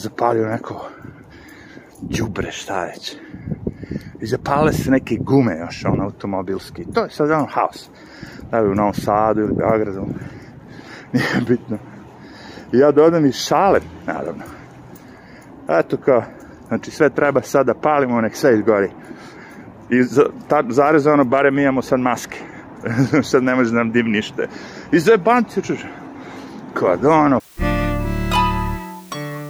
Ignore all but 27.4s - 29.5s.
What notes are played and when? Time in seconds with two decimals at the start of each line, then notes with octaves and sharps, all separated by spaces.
27.59 D1 A2 F3 D4
27.98 F#3 E4
28.31 A5 B5 D#6
29.12 D3 C#6